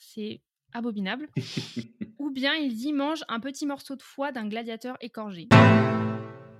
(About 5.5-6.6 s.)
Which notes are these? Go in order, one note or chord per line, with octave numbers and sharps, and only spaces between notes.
A2 C3 E3 A3